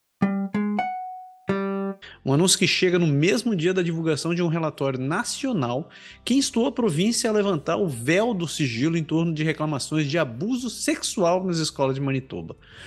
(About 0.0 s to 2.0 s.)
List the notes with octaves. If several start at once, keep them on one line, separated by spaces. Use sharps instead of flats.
G3
G#3
F#5
G3